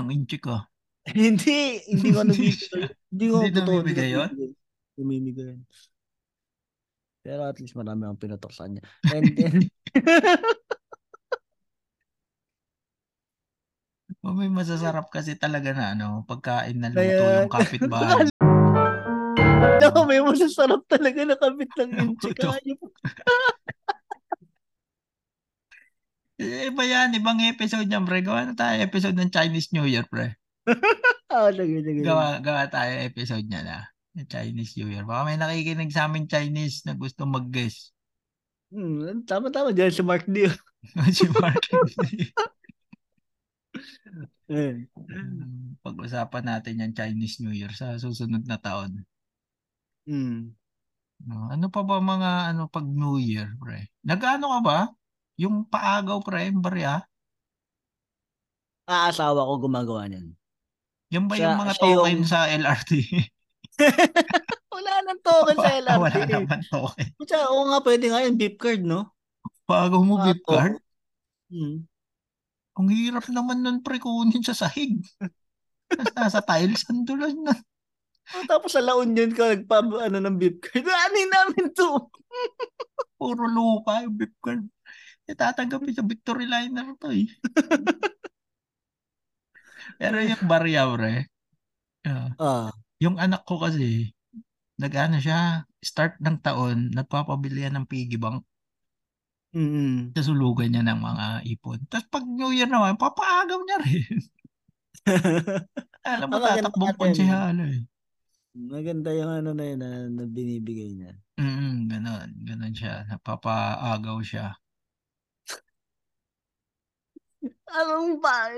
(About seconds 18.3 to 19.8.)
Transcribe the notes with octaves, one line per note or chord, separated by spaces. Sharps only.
G#2 D#3 F#3
A4 D5 E6
G6
A#3
F#1 D2 A2 C7 F#7
B3 C#5 F5 F#6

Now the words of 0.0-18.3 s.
ng inchik ah. hindi, hindi ko nabibigay. hindi ko Hindi totoo. namimigay yun? Namimigay yun. Pero at least marami akong pinutok sa kanya. And then, Oh, may masasarap kasi talaga na ano, pagkain na luto Kaya- yung kapitbahay